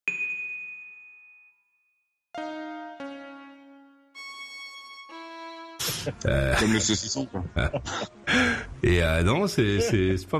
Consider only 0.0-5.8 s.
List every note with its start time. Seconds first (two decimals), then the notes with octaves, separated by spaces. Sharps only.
0.08 D#7
2.35 D#4 F5
3.00 C#4
4.15 C#6
5.09 E4